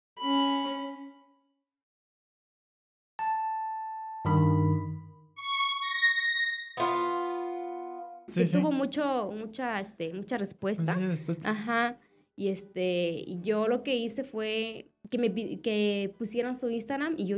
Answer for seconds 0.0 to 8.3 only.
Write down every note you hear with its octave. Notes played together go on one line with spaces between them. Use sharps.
C#4 B5
A5
G2 D#3 B5
C#6
A#6
B3 F4